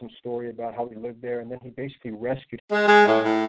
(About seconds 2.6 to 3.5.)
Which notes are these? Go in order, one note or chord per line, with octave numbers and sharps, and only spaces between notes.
G#3
G#3
A2
A2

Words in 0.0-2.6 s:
some story about how he lived there, and then he basically rescued